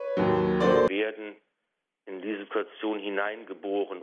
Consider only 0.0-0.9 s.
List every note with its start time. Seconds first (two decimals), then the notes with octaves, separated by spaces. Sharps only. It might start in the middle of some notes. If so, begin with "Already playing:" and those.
Already playing: B4 C#5
0.17 D#2 D#3 F#3
0.60 D3 F#3 A#3 C5 D5